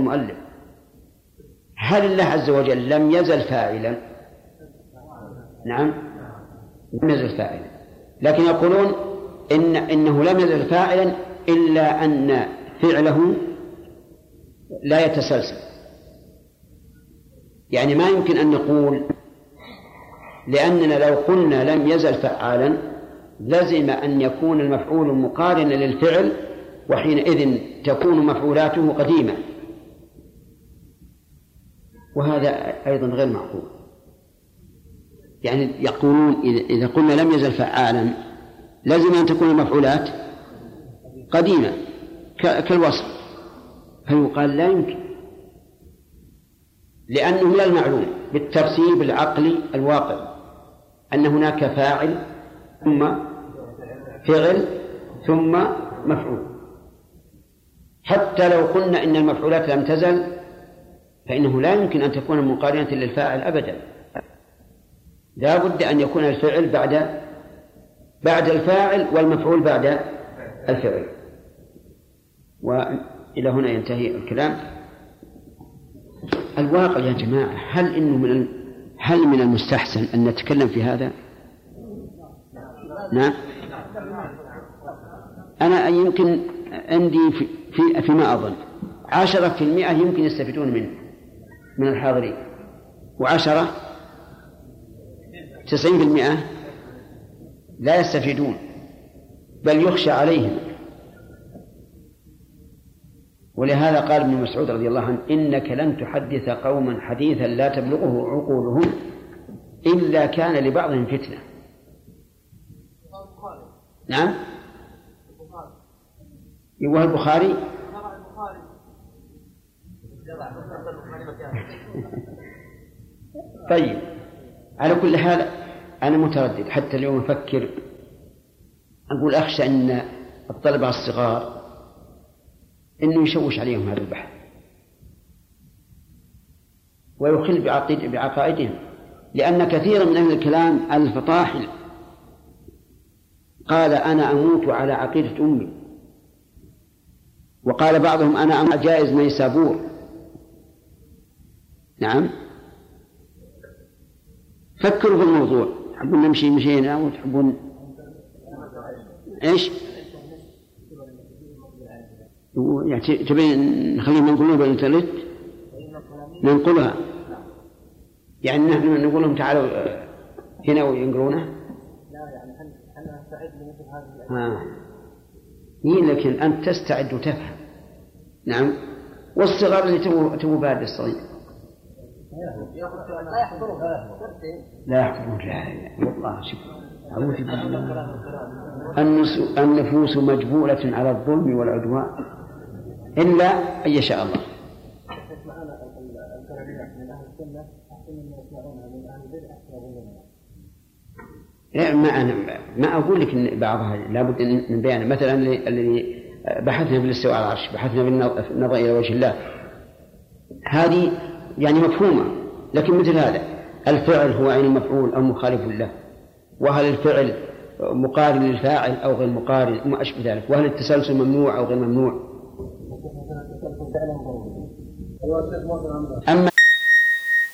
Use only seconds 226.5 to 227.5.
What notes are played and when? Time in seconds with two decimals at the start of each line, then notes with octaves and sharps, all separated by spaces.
226.58 A#6